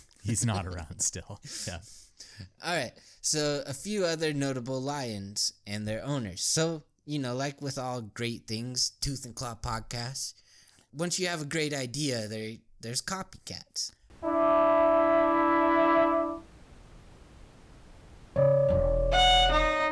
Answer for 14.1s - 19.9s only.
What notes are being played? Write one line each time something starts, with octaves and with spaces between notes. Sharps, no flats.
D4 E4
C#3 C#5 D5
E1 F4
F#5
D#4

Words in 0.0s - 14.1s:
He's not around still. Yeah. All right. So, a few other notable lions and their owners. So, you know, like with all great things, Tooth and Claw podcast, once you have a great idea, there there's copycats,